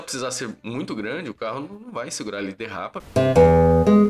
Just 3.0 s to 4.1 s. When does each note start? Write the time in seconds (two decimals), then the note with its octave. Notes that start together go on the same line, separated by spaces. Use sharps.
3.16 C3
3.36 E2
3.87 G#3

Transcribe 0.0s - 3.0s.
precisar ser muito grande, o carro não vai segurar, ele derrapa